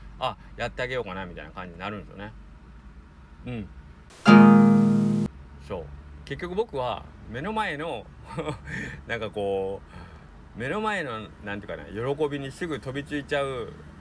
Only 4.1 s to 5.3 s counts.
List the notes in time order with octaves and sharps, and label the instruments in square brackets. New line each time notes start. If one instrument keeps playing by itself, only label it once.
[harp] A#2 D#3 G#3 F5 F6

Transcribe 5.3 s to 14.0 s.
そう。結局僕は目の前のなんかこう目の前の何て言うかな喜びにすぐ飛びついちゃう